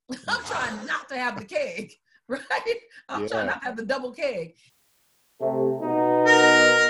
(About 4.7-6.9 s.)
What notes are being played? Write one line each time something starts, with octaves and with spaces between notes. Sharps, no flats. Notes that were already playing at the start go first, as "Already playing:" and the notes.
C3 A3
B2 B3 D#4
A#4